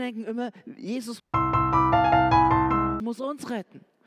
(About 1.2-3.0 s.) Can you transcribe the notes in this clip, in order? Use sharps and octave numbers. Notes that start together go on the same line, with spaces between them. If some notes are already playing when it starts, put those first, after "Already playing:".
C2 C6 E6
C2 C6 E6
C2 B5 D6
C2 F5 A5
G#5
C2 F5 A5
C2 G#5 B5
C2 A5 C6
G#3 C6 E6